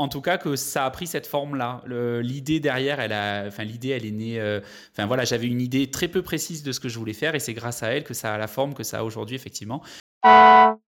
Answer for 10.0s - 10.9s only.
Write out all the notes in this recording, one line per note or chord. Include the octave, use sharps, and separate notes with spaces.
A3 F#5 B5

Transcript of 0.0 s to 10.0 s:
En tout cas, que ça a pris cette forme-là. L'idée derrière, elle a, enfin l'idée, elle est née Enfin voilà, j'avais une idée très peu précise de ce que je voulais faire et c'est grâce à elle que ça a la forme que ça a aujourd'hui effectivement.